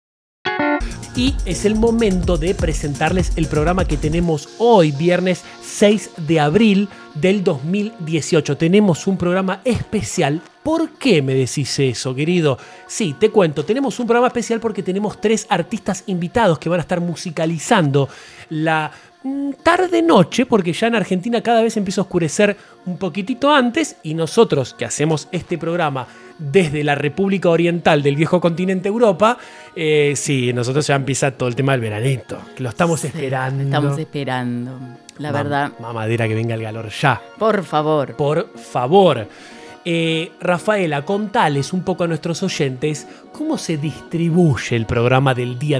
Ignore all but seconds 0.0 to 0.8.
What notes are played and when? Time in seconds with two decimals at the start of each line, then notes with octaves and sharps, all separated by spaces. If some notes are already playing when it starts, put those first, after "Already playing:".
0.46 F#4 G#4
0.59 D4 F4 F#4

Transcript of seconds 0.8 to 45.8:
Y es el momento de presentarles el programa que tenemos hoy, viernes 6 de abril del 2018. Tenemos un programa especial. ¿Por qué me decís eso, querido? Sí, te cuento, tenemos un programa especial porque tenemos tres artistas invitados que van a estar musicalizando la tarde-noche, porque ya en Argentina cada vez empieza a oscurecer un poquitito antes y nosotros que hacemos este programa desde la República Oriental del viejo continente Europa, eh, sí, nosotros ya empieza todo el tema del veranito, que lo estamos Sí, esperando. Estamos esperando. La Mam- verdad. Mamadera que venga el calor ya. Por favor. Por favor. Eh, Rafaela, contales un poco a nuestros oyentes cómo se distribuye el programa del día